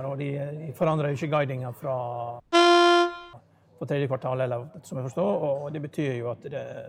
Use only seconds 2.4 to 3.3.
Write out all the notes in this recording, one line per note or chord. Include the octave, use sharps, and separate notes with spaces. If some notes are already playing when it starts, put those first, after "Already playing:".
F4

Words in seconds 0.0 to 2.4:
her, og De, de forandrer jo ikke guidinga fra